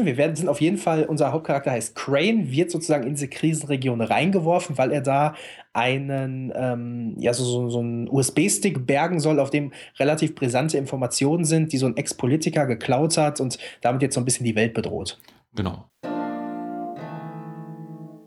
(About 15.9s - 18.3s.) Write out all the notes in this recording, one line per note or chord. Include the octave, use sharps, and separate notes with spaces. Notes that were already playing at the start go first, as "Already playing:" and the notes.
F3 G#3 A#3 D4 F4
D#3 E3 A3